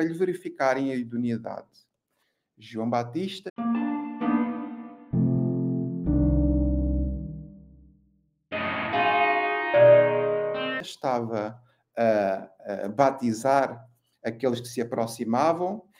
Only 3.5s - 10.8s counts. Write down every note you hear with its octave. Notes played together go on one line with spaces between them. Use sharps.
A#3
D4 A5
A#3 B3 D4 D#4
C3 F3 A3
C2 D#3 D4
F#2 A2 D#5
D#4 F4 F#4 G#4
B2 D#3 G#3 D5
C4